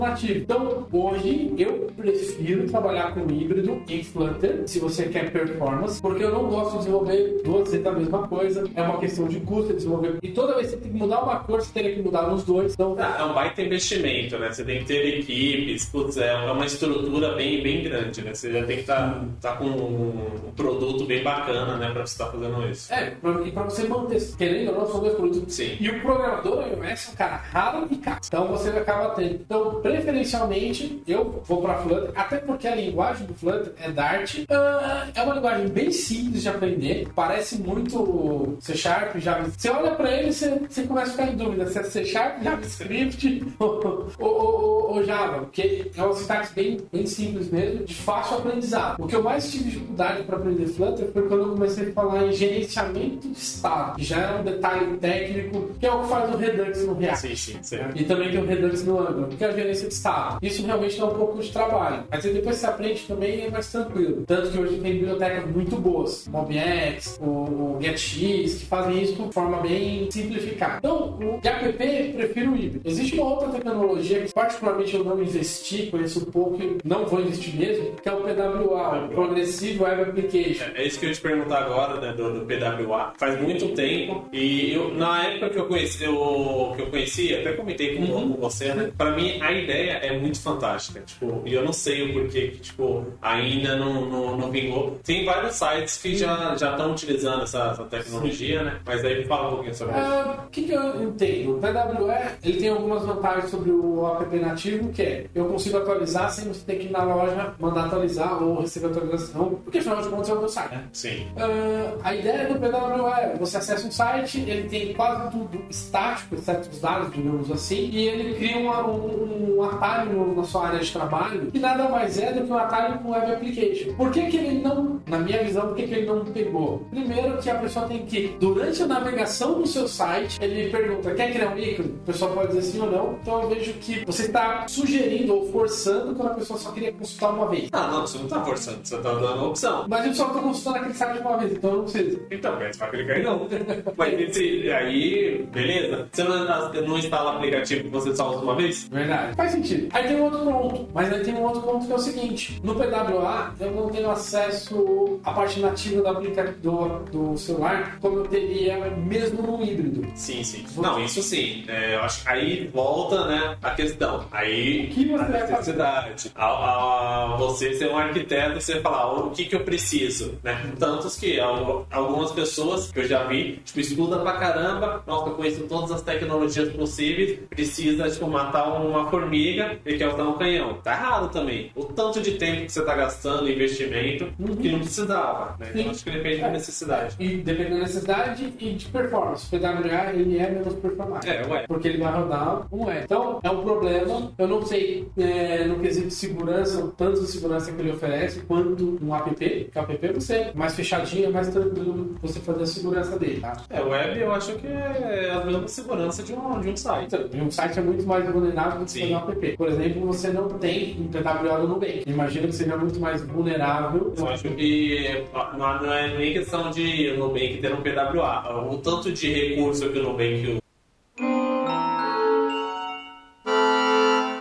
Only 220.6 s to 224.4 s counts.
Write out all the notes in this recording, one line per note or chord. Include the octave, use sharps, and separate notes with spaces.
B3 C4 D4 D#7
E3 A#5 E6
C#4 A4 F#6
F#5 F7
A3 C4 A4 B5 D6 F6